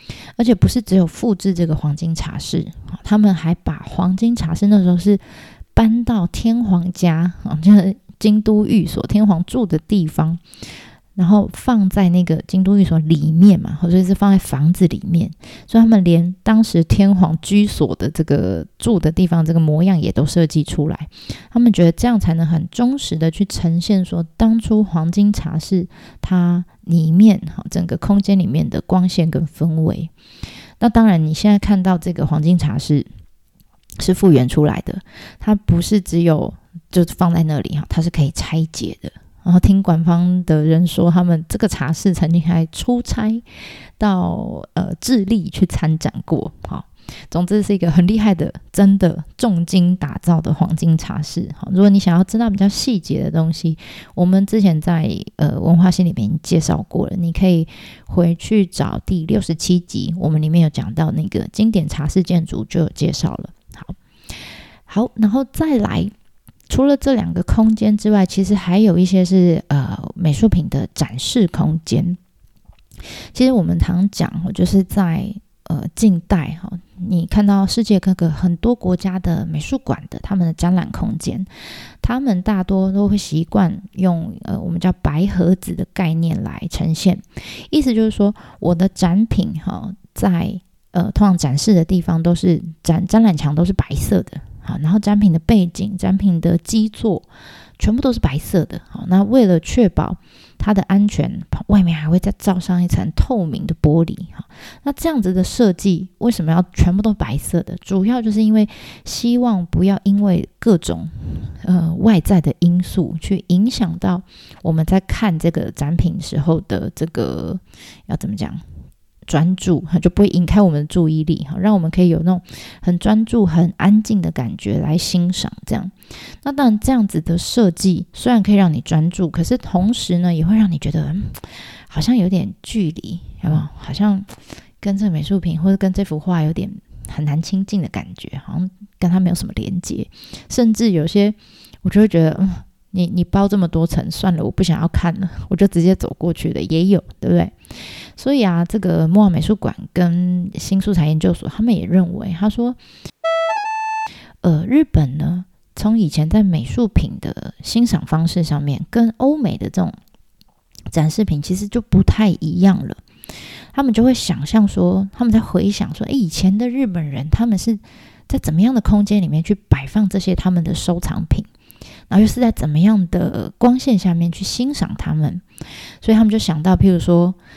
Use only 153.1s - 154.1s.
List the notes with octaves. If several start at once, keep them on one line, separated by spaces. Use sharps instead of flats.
E5
A5
G#5
A5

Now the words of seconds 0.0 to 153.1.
而且不是只有复制这个黄金茶室，他们还把黄金茶室那时候是搬到天皇家，就是京都寓所天皇住的地方。然后放在那个京都寓所里面嘛，或者是放在房子里面，所以他们连当时天皇居所的这个住的地方这个模样也都设计出来。他们觉得这样才能很忠实的去呈现说，当初黄金茶室它里面哈整个空间里面的光线跟氛围。那当然，你现在看到这个黄金茶室是复原出来的，它不是只有就放在那里哈，它是可以拆解的。然后听官方的人说，他们这个茶室曾经还出差到呃智利去参展过。好，总之是一个很厉害的，真的重金打造的黄金茶室。好，如果你想要知道比较细节的东西，我们之前在呃文化系里面介绍过了，你可以回去找第六十七集，我们里面有讲到那个经典茶室建筑就有介绍了。好，好，然后再来。除了这两个空间之外，其实还有一些是呃美术品的展示空间。其实我们常讲，就是在呃近代哈，你看到世界各个很多国家的美术馆的他们的展览空间，他们大多都会习惯用呃我们叫白盒子的概念来呈现。意思就是说，我的展品哈，在呃通常展示的地方都是展展览墙都是白色的。好，然后展品的背景、展品的基座全部都是白色的。好，那为了确保它的安全，外面还会再罩上一层透明的玻璃。哈，那这样子的设计为什么要全部都白色的？主要就是因为希望不要因为各种呃外在的因素去影响到我们在看这个展品时候的这个要怎么讲？专注哈，就不会引开我们的注意力哈，让我们可以有那种很专注、很安静的感觉来欣赏。这样，那当然这样子的设计虽然可以让你专注，可是同时呢，也会让你觉得好像有点距离，有没有？好像跟这个美术品或者跟这幅画有点很难亲近的感觉，好像跟它没有什么连接，甚至有些我就会觉得，嗯，你你包这么多层，算了，我不想要看了，我就直接走过去了，也有，对不对？所以啊，这个莫尔美术馆跟新素材研究所，他们也认为，他说，